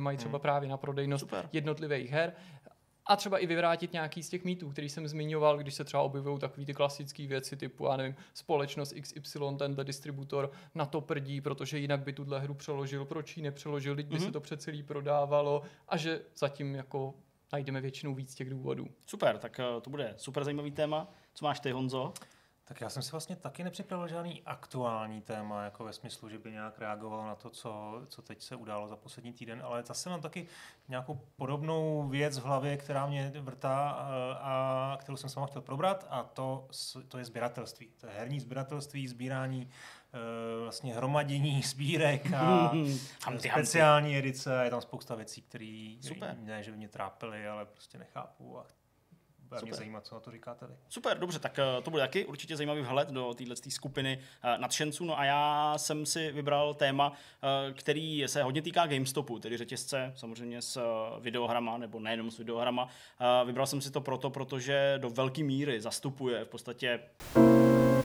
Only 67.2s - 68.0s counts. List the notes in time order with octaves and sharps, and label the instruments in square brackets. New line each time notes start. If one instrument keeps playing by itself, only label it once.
[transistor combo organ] C3 C#4 C5 [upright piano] A#3 E4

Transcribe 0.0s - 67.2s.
mají třeba hmm. právě na prodejnost Super. jednotlivých her a třeba i vyvrátit nějaký z těch mýtů, který jsem zmiňoval, když se třeba objevují takové ty klasické věci typu, já nevím, společnost XY, tenhle distributor na to prdí, protože jinak by tuhle hru přeložil, proč ji nepřeložil, teď by mm-hmm. se to přece prodávalo a že zatím jako najdeme většinou víc těch důvodů. Super, tak eh, to bude super zajímavý téma. Co máš ty, Honzo? Tak já jsem si vlastně taky nepřipravil žádný aktuální téma, jako ve smyslu, že by nějak reagoval na to, co, co teď se událo za poslední týden, ale zase mám taky nějakou podobnou věc v hlavě, která mě vrtá a, eh, a kterou jsem s vámi chtěl probrat a to, to je sběratelství. To je herní sběratelství, sbírání eh, vlastně hromadění sbírek a speciální edice. Je tam spousta věcí, které ne, že by mě trápily, ale prostě nechápu a bude mě zajímat, co na to říkáte vy. Super, dobře, tak uh, to bude taky určitě zajímavý vhled do této skupiny uh, nadšenců. No a já jsem si vybral téma, uh, který se hodně týká GameStopu, tedy řetězce samozřejmě s videohrama, nebo nejenom s videohrama. Vybral jsem si to proto, protože do velké míry zastupuje v podstatě